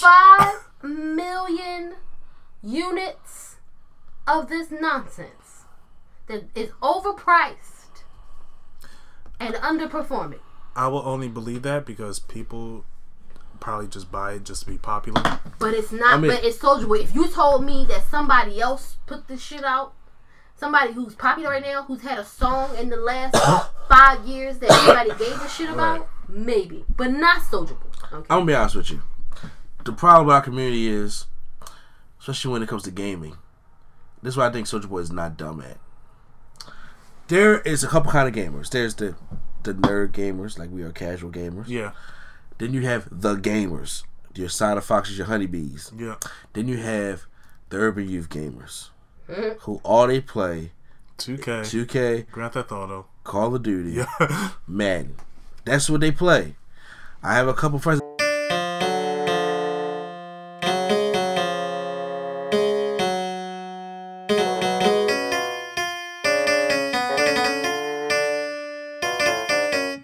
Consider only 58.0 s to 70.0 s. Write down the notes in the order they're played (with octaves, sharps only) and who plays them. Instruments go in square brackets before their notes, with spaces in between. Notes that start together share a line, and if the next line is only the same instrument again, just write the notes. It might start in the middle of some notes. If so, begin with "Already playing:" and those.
Already playing: [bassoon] D3
[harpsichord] D4
F3
[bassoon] D3 [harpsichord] F#3
[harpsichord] F3
F3
[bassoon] C#3 [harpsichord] F#3
[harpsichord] G#3
F#3
F3
G#3
F#3
G#3
[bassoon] C#3 [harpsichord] F#3
[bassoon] B2
A2
[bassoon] B2 [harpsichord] F#3
[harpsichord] F#3
G#3
C#4
F4
F4
[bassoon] C#3 [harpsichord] D4
[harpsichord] D4
C#4
B3
[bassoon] C#3
[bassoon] D3 [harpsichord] D4
[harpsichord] C#4
B3
C#4
F4
D4
[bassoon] B2 [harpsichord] F4
[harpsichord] D4
[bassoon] A2 [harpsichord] F4
[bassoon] G#2 [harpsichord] D4
[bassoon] F#2 [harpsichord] C#4